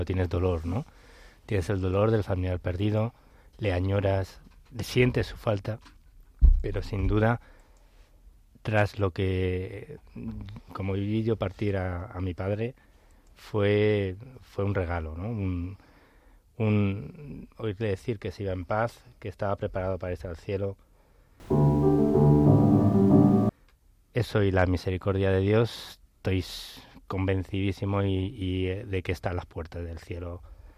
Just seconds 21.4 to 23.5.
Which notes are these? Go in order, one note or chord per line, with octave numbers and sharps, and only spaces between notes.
D2
D3
G4
A3
D2
D3
A1
G2
D4
G3
A1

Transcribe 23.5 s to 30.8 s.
Eso y la misericordia de Dios, estoy convencidísimo y, eh, de que está a las puertas del cielo.